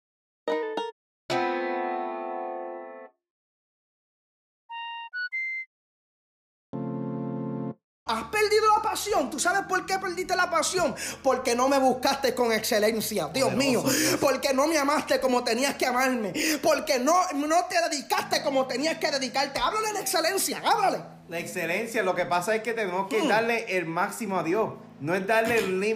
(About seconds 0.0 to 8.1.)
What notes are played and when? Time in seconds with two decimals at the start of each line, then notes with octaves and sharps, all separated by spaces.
0.48 D#4 A#4 B4 D#5
0.63 A4
0.77 A#4
1.30 A3 B3 C4 F4 C5
4.70 A#5
5.13 F#6
5.33 C7
6.73 C#3 F3 A3 C4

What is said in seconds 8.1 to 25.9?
has perdido la pasión. ¿Tú sabes por qué perdiste la pasión? Porque no me buscaste con excelencia, Dios mío. Porque no me amaste como tenías que amarme. Porque no, no te dedicaste como tenías que dedicarte. Háblale de excelencia, háblale. La excelencia, lo que pasa es que tenemos que mm. darle el máximo a Dios. No es darle,